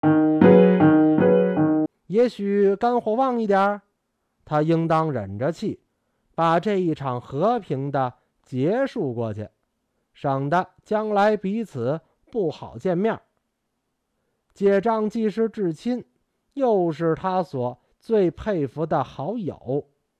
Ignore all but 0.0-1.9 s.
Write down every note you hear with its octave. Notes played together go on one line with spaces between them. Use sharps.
D#3
F#3 C#4 G#4 B4
D#3
F#3 C#4 G#4 B4
D#3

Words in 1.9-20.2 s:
也许肝火旺一点他应当忍着气，把这一场和平的结束过去，省得将来彼此不好见面。解账既是至亲。又是他所最佩服的好友，